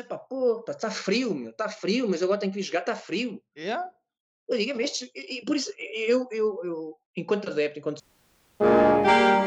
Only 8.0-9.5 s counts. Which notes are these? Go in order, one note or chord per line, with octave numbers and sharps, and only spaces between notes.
D2 A#2 G#3
G3 A#3 G4